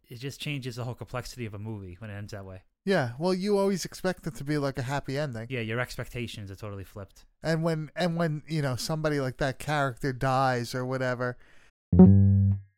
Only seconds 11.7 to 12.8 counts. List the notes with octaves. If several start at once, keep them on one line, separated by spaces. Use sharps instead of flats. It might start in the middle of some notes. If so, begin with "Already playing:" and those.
F2
F#3
G2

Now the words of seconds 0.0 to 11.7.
It just changes the whole complexity of a movie when it ends that way. Yeah, well, you always expect it to be like a happy ending, Yeah, your expectations are totally flipped. and when and when you know somebody like that character dies or whatever,